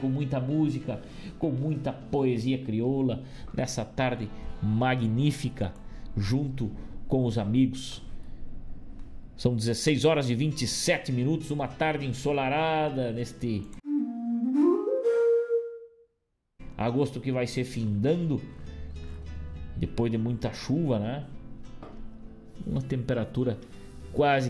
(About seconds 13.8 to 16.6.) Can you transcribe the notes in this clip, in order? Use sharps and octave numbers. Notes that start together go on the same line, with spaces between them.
D4
A#3
C4
D4
F4
G#4
C5
A#4